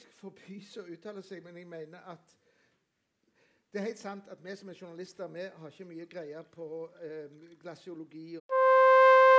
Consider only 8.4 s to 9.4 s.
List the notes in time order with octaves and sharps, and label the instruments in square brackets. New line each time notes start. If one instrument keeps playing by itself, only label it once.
[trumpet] C5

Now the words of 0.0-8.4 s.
de skal forbys å uttale seg, men jeg mener at det er helt sant at vi som er journalister vi har ikke mye greie på glasiologi